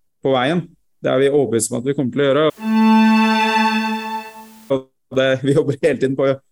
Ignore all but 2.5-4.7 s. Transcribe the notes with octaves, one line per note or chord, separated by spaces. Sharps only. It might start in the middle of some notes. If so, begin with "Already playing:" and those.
A3 A5